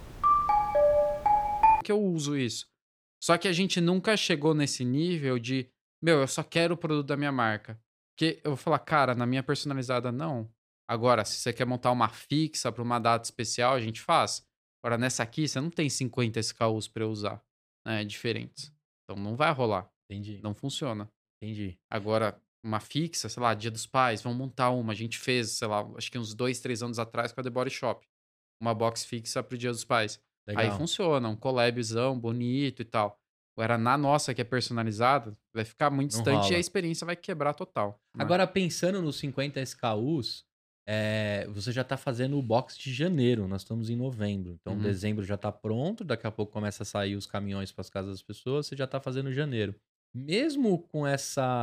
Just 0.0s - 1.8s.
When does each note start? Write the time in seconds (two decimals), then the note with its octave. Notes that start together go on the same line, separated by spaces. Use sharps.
0.24 D6
0.49 G#5
0.75 D5
1.26 G#5
1.63 A5